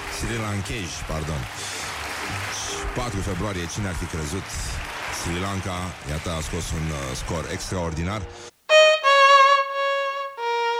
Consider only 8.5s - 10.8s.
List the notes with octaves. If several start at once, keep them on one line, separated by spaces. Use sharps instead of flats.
D#5
C#5
C#5
A#4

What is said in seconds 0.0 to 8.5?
Sri Lankezi, pardon 4 februarie, cine ar fi crezut? Sri Lanka, iată, a scos un uh, scor extraordinar.